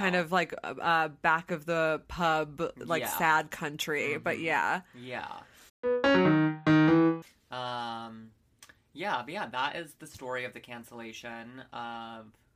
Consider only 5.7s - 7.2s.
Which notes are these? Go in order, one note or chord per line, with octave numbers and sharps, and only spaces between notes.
B3
C#4
F#3
D#3
D#3
E3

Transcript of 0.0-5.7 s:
kind of like uh, uh, back of the pub, like Yeah. Mm-hmm. sad country. But yeah, Yeah.